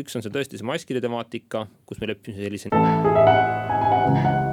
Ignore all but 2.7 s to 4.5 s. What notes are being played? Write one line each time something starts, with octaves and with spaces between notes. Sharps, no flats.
A1 A2 E3 A4
G#4
E5
F#5
G#5
G#5
F#5
C#2 C#3 E3
F#5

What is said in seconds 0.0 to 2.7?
üks on see tõesti see maskide temaatika, kus me leppisime sellise